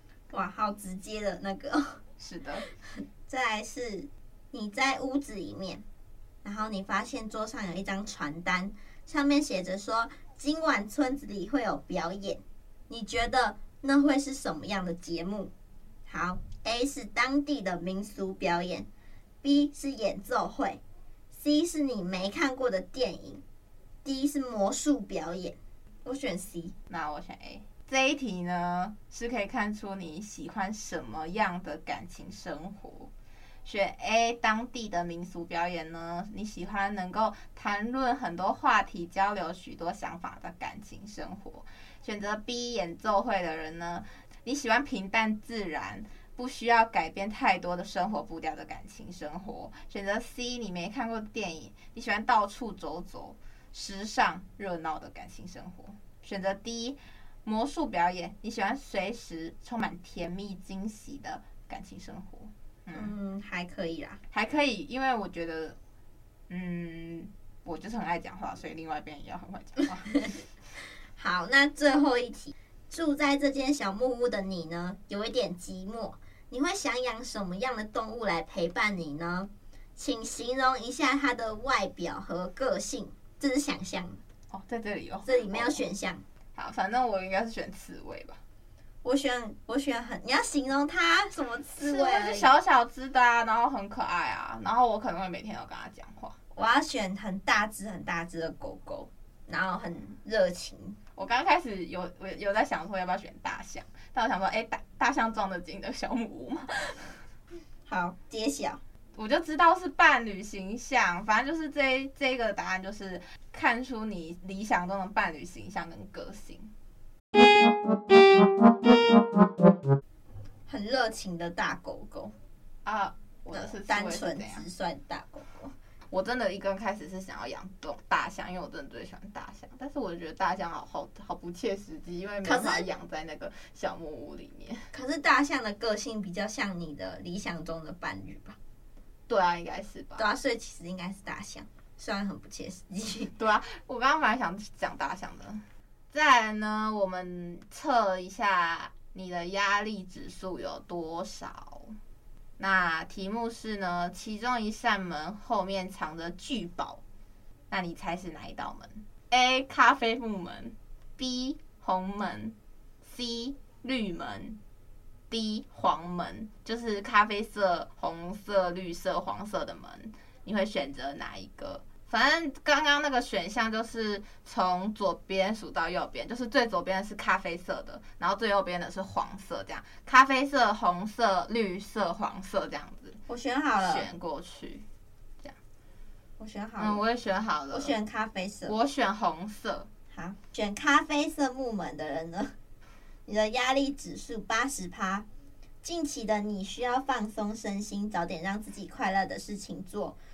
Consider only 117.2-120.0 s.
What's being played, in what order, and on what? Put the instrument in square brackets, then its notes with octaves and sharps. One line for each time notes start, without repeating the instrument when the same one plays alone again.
[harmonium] A3 B3 [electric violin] G#4
[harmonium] G#3 A#3
G3 A3
[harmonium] G#3 A#3 [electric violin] G4
[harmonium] F#3 G#3
G#3 A#3
[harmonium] A3 B3 [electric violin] A#4
[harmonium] G#3 A#3
F#3 G#3
F3 G3
C#3